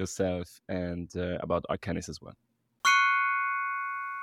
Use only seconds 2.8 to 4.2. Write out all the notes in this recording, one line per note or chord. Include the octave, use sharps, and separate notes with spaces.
C#6 F6 F#6 C7 C#7 D#7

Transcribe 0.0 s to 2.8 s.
yourself and uh, about Arcanys as well?